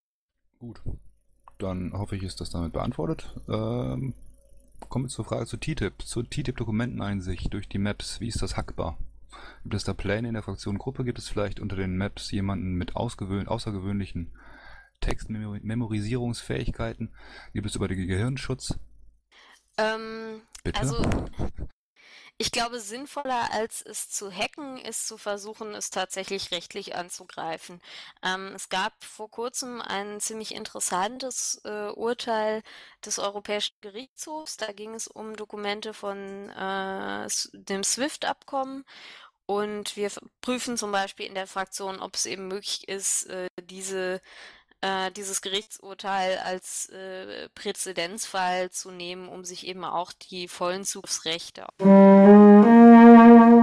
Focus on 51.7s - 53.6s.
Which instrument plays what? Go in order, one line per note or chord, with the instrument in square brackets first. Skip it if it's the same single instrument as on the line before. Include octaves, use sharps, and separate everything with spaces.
[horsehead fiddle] G3
G#3
A#3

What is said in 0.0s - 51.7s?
Gut. Dann hoffe ich, ist das damit beantwortet. Ähm, kommen wir zur Frage zu TTIP. Zur TTIP-Dokumenteneinsicht durch die Maps. Wie ist das hackbar? Gibt es da Pläne in der Fraktion Gruppe? Gibt es vielleicht unter den Maps jemanden mit außergewöhnlichen Textmemorisierungsfähigkeiten? Gibt es über den Gehirnschutz? Ähm, Bitte? Also ich glaube, sinnvoller als es zu hacken, ist zu versuchen, es tatsächlich rechtlich anzugreifen. Ähm, es gab vor kurzem ein ziemlich interessantes äh, Urteil des Europäischen Gerichtshofs. Da ging es um Dokumente von äh, dem SWIFT-Abkommen. Und wir prüfen zum Beispiel in der Fraktion, ob es eben möglich ist, äh, diese äh, dieses Gerichtsurteil als äh, Präzedenzfall zu nehmen, um sich eben auch die vollen Zugriffsrechte